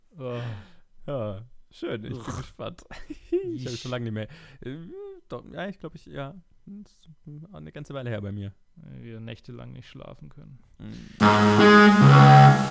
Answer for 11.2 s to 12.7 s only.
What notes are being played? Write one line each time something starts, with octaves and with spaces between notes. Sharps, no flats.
G#2
G#3
C#2